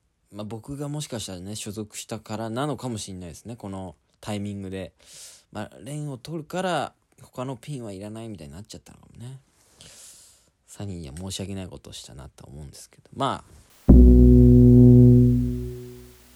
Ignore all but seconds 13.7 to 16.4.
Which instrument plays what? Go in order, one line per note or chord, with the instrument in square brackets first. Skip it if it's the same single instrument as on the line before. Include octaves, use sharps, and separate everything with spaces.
[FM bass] B1 [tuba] B2